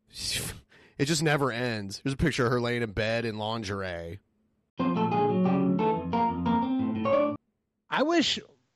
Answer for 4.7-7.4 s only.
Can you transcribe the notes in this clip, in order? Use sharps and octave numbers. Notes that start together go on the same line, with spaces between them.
F3 C4 C5
A#2 A3 A4
D3 G#3 G#4
F#3
C#3 G3 G4
D2
E3 A3 A4
F2
F3 A#3 A#4
F2
A#3 C4 A#4
C4
A2
A2
C#5
D4 D5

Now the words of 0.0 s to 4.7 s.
It just never ends. Here's a picture of her laying in bed in lingerie.